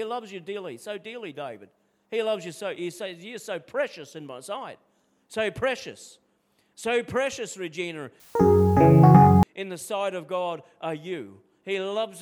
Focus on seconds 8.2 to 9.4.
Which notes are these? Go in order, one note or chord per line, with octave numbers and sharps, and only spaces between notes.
A#4
F#2 G#4
C#3 E3 G#4
F#4
F#2 G#4